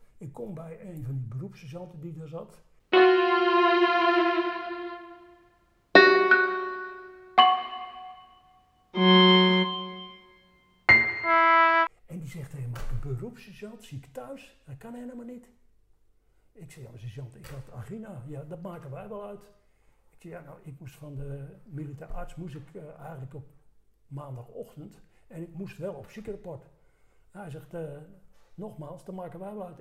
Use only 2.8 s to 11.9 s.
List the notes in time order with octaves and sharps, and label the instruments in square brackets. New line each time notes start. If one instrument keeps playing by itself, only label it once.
[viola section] F4 [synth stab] F#4
[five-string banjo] F#4 [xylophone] G4 A#6
[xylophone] F#6
F#5 C#6 F#7
[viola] F#3 C6
[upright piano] C7
[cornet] E4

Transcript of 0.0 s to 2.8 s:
Ik kom bij een van die beroepssergeanten die daar zat.